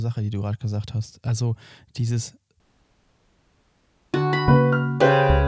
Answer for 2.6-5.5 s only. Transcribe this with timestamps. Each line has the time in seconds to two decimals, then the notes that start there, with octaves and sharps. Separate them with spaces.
4.14 D3 F#4
4.33 B5
4.48 C#3 A#3 C#4 B4
4.72 F6
5.00 C#3 C#4 G4 B4 C5 G5
5.29 C#2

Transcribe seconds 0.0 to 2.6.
Sache, die du gerade gesagt hast. Also dieses